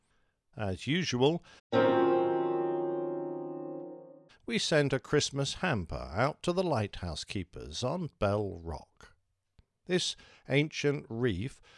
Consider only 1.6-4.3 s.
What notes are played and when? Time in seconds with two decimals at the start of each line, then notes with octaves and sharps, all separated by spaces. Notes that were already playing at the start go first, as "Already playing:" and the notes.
1.72 D#3 F3 F#3 C4 C#4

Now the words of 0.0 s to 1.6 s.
As usual,